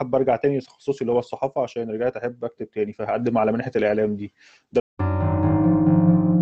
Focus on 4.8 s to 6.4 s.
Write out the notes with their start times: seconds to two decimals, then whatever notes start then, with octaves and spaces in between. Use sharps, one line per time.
4.99 F#2 D4
5.20 G#1
5.43 G#1
5.64 F3
5.86 G#1
6.08 F3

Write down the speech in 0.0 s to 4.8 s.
حابب أرجع تاني لتخصصي اللي هو الصحافة عشان رجعت أحب أكتب تاني فهقدم على منحة الإعلام دي. ده